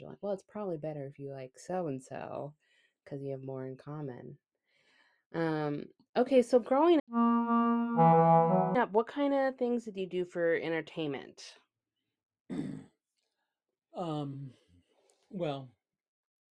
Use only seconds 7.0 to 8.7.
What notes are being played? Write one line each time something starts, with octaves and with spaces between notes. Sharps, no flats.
A#3
A#3
E3
E3
F#3